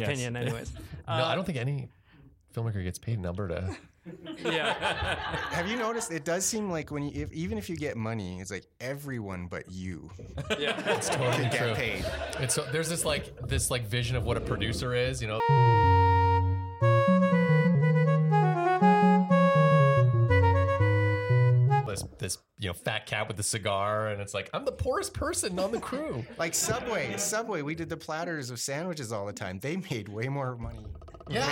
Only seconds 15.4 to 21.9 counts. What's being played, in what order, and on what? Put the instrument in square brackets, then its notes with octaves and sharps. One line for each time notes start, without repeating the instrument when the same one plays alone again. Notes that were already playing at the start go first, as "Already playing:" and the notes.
Already playing: [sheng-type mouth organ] A#4
[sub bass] C#3
B2
A#2
G#2
F#2
[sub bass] A#2 [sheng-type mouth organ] C#5
[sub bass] F#3
[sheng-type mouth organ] C#5
[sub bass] F3 [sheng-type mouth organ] B4
[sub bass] D#3
F3
C#3
[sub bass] D#3 [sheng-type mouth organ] B4
[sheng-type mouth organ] B4
C#5
G#4
F#4
F4
F#4
[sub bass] F#3 [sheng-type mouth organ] G#4
[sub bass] F#3
[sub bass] F3 [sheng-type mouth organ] C#5
[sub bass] D#3
D#3
C#3
B2
A#2
[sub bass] F#2 [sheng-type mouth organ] B4
[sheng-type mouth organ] A#4
C#5
C#5
[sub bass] G#2 [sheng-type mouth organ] B4
[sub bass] B2
[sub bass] C#3 [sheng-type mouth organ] G#4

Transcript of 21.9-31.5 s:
this this you know fat cat with the cigar, and it's like I'm the poorest person on the crew. Like Subway, Subway, we did the platters of sandwiches all the time. They made way more money Yeah.